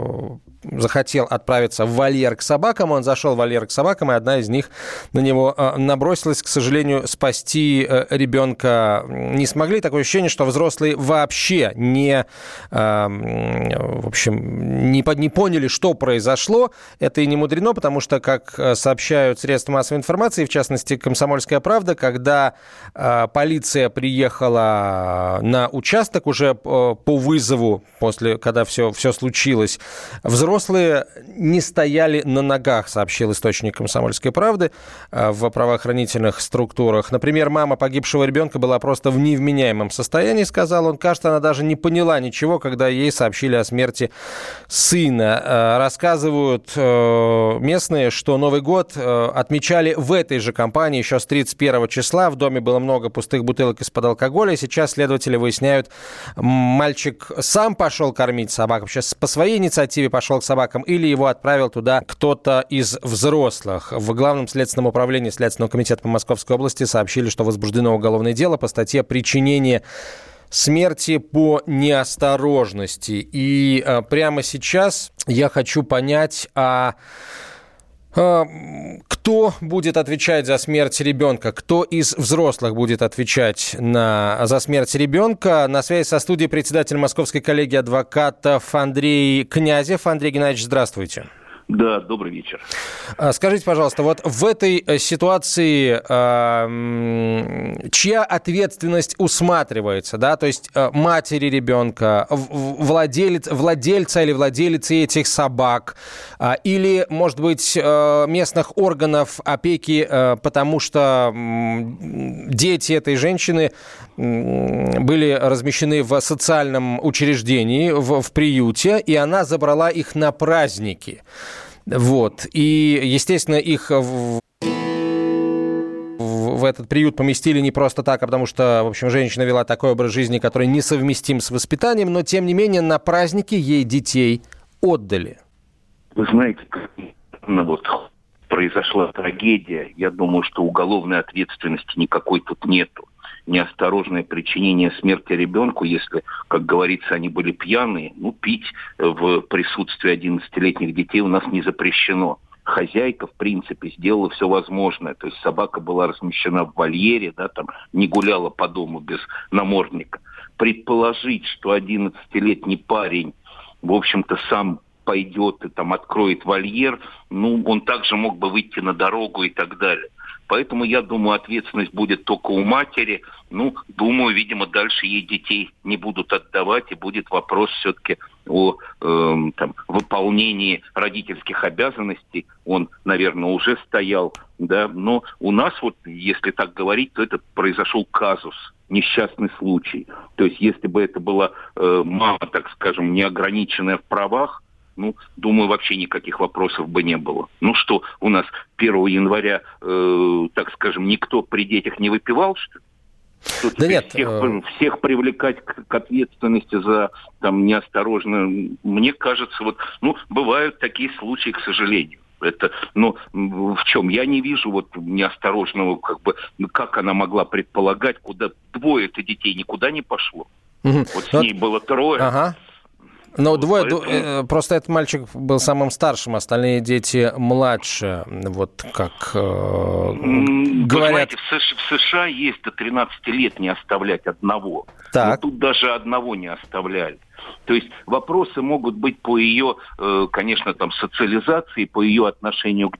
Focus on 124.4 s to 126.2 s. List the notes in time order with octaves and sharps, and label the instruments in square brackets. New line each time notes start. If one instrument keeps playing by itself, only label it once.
[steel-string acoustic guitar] E3 A3 B3